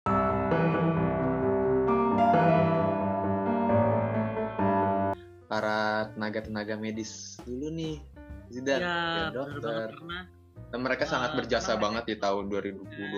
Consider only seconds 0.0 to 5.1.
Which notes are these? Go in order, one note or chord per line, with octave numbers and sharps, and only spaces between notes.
C2 E6
C2
E3
E3
C2
C3
C2
C3
A#3 D6
G2
F5
E3
E5
G2
G2
G2
G2
A#3
A1 D5
A3
A3
A3
G2
G2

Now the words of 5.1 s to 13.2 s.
para tenaga-tenaga medis dulu nih. Zidan, ya ya, banget dokter. karena Dan mereka sangat Uh, berjasa banget di tahun 2020